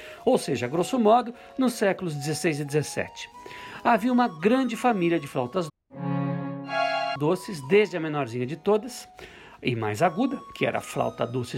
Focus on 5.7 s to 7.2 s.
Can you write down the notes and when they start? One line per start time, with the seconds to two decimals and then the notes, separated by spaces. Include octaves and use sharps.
5.94 C#3 F3 C#4
6.69 E5 F5 G5 G#5 C#6 F6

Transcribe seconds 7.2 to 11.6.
doces, desde a menorzinha de todas, e mais aguda, que era a flauta doce